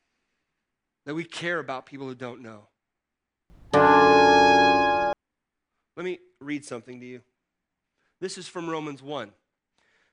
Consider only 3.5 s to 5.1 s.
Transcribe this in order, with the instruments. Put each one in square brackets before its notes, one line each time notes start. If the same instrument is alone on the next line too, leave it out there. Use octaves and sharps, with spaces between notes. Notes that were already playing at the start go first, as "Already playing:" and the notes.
[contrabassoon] F#2 [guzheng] D3 [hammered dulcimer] D4 F4 [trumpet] G#5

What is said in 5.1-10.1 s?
Let me read something to you. This is from Romans 1.